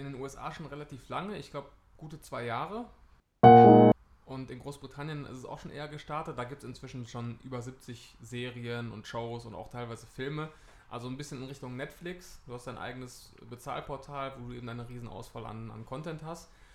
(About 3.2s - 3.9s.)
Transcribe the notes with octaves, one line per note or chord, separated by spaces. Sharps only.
A#2 F#5
G#3 D#4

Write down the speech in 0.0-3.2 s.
in den USA schon relativ lange. Ich glaube, gute zwei Jahre